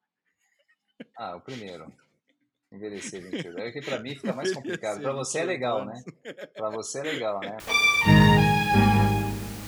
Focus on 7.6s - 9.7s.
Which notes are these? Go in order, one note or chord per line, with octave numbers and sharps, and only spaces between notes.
D6
A#1 G#2 D#3 G#3 A#5
G#5
G#1 G#2 G3 A#3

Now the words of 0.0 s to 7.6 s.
Ah, o primeiro. Envelhecer 28 É que pra mim fica mais complicado. Pra você é legal, né? Pra você é legal, né?